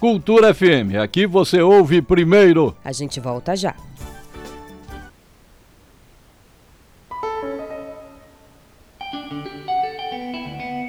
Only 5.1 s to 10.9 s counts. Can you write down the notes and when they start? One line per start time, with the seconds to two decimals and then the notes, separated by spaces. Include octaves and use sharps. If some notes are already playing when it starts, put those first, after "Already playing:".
7.11 B5
7.23 A4
7.43 C#4
7.59 D#5
7.70 D#5
9.01 G5
9.13 D4
9.31 D3
9.46 G4
9.68 F#5
9.83 A4
9.99 G5
10.12 B3
10.34 E4
10.46 D2
10.60 B3